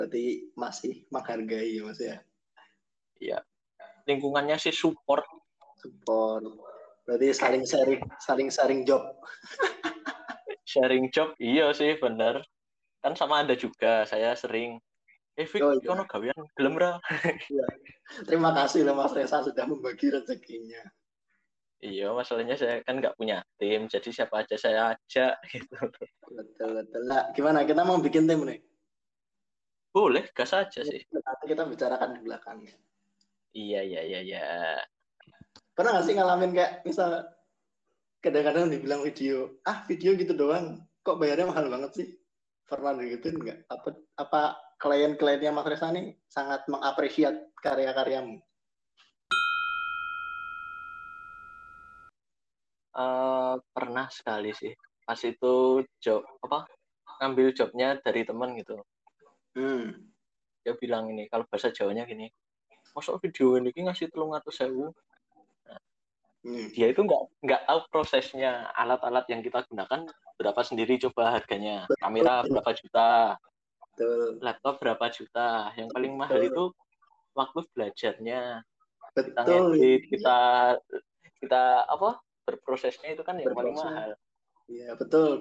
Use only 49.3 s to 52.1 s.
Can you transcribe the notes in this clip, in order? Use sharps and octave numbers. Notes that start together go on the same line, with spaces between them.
E6 F6 D#7 G7